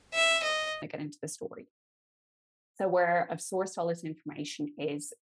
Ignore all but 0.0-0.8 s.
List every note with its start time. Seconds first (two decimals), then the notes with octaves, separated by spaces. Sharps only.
0.14 E5
0.43 D#5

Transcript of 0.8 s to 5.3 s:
to get into the story. So, where I've sourced all this information is